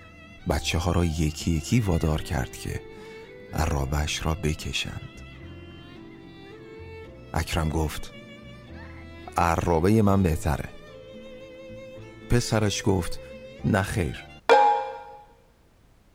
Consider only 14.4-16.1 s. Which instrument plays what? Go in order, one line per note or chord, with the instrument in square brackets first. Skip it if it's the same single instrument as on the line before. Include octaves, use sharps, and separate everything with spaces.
[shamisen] A#4 C5 G#5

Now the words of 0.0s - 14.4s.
بچه ها را یکی یکی وادار کرد که عرابش را بکشند. اکرم گفت عرابه من بهتره. پسرش گفت نه خیر